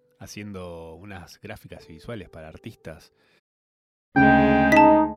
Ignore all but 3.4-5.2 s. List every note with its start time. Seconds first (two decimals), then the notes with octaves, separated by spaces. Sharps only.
4.16 D2 C#3 G#3 G5
4.72 D#4 A5 B6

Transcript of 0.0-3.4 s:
haciendo unas gráficas visuales para artistas